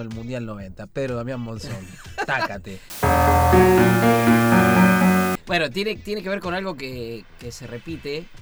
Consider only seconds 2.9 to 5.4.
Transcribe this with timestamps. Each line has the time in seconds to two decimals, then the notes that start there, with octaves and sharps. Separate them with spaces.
3.03 E1
3.27 E1
3.53 F#3
3.78 A#2
4.02 A#3
4.27 A#2
4.52 F#2
4.76 F#2
5.01 F#2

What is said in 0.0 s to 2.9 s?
del Mundial 90. Pedro Damián Monzón. Tácate.